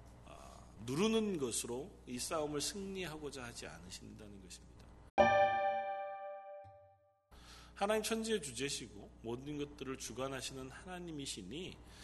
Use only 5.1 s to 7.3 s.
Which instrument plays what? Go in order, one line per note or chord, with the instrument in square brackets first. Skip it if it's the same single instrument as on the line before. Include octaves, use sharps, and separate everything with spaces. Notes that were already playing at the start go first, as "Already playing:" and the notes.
[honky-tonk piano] D5 G5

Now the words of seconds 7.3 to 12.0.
하나님 천지의 주제시고 모든 것들을 주관하시는 하나님이시니